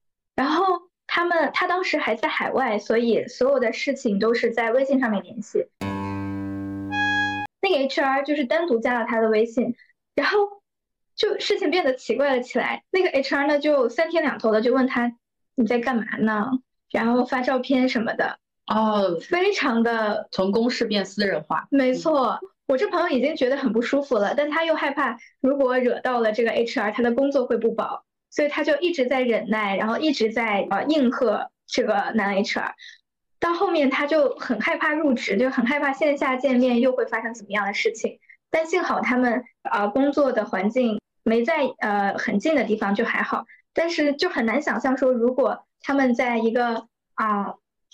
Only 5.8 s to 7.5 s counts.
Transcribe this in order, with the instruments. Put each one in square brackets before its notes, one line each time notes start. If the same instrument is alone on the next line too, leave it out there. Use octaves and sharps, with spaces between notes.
[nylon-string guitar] G2
[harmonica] G#5